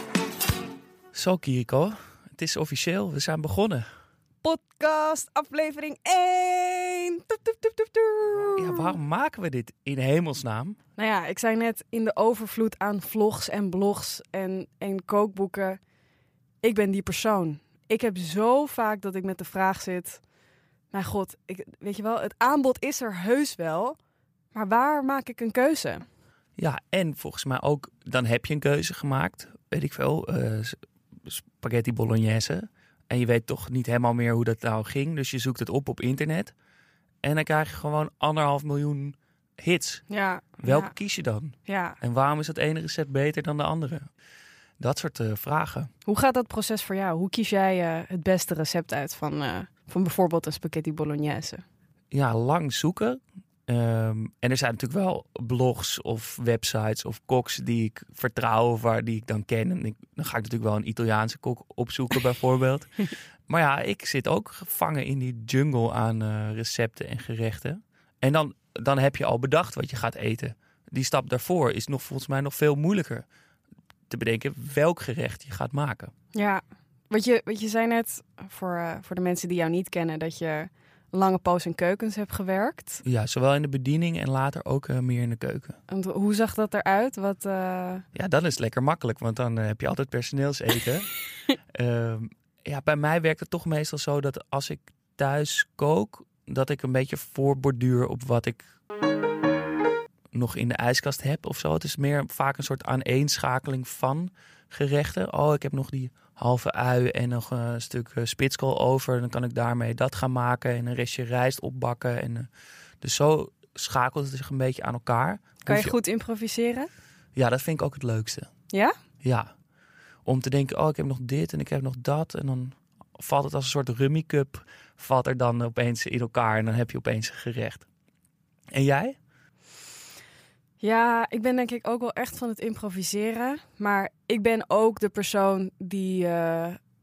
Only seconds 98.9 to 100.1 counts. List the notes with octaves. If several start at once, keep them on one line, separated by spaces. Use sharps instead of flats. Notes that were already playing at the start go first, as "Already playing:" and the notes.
Already playing: G#3
D#3 C#5
A#4
D#2 C#5
G#4
A#4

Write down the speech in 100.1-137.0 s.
nog in de ijskast heb of zo. Het is meer vaak een soort aaneenschakeling van gerechten. Oh, ik heb nog die halve ui en nog een stuk eh, spitskool over. Dan kan ik daarmee dat gaan maken en een restje rijst opbakken. En, eh, dus zo schakelt het zich een beetje aan elkaar. kan je goed improviseren? Ja, dat vind ik ook het leukste. Ja? Ja, om te denken, oh, ik heb nog dit en ik heb nog dat. En dan valt het als een soort rummy cup, valt er dan opeens in elkaar en dan heb je opeens een gerecht. En jij? Ja, ik ben denk ik ook wel echt van het improviseren. Maar ik ben ook de persoon die eh,